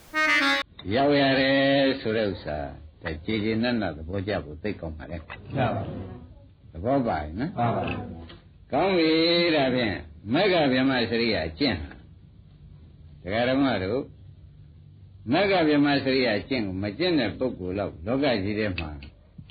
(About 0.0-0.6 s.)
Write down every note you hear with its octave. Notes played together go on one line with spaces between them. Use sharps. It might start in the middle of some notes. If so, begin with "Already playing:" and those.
D#4
D4
C#4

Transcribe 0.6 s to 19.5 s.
ရောက်ရတယ်ဆိုတဲ့ဥစ္စာဒါကြည်ကြည်နက်နက်သဘောကျဖို့သိကောင်းပါလေဟုတ်ပါဘူးသဘောပါရဲ့နော်ဟုတ်ပါဘူးကောင်းပြီဒါဖြင့်မေဃဗြမစရိယအကျင့်ဒကာဓမ္မတို့မဂ္ဂဗြဟ္မစရိယကျင့်ကိုမကျင့်တဲ့ပုဂ္ဂိုလ်တော့လောကကြီးထဲမှာ